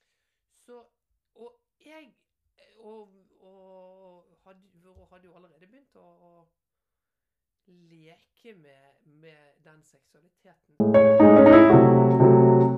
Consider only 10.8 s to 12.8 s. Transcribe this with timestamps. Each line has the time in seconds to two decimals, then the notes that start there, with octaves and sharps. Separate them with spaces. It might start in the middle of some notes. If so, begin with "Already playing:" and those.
Already playing: A2 G#3
10.94 C#5
11.20 A2 G#3 D#4
11.36 C#4
11.46 D#4
11.53 E4
11.70 C3 F#3 A3 F#4
12.20 C3 F#3 A3